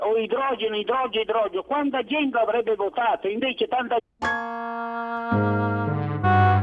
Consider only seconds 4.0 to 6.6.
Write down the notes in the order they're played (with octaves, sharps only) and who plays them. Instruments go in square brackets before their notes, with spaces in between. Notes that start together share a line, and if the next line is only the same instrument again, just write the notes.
[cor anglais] A#3 [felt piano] A5 C#6 G#6
[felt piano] G#2
[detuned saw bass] D3
[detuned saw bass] G2 [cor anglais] F#4